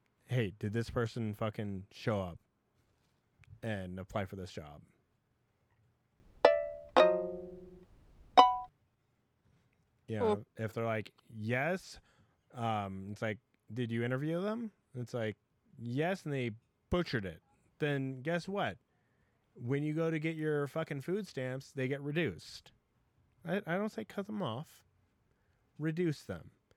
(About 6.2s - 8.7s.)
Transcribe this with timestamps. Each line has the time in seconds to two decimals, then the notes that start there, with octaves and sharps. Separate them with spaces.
6.45 D5 E5
6.97 F3 F#3 D#5
8.37 F#5 B5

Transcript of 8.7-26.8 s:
you know if they're like yes um it's like did you interview them? It's like yes and they butchered it. Then guess what? When you go to get your fucking food stamps they get reduced. I, I don't say cut them off. Reduce them.